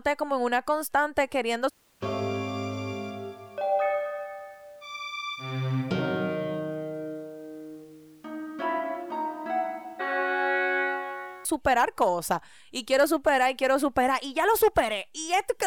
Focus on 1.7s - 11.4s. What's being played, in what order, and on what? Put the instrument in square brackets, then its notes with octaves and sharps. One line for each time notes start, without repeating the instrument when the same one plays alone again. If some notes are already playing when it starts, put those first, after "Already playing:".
[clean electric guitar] G#2 C4 D#5 [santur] A3 C#5 [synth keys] G4 [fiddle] F5 D6
[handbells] D5 G5
D5 D#6 A6 C#7
[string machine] D6
C3
[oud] D#3 [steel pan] F#3
[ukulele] D#4
C#4 E4 F4 B5
D#4 A#5
E4 F#5
[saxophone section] C#4 F#4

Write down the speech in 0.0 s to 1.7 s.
está como en una constante queriendo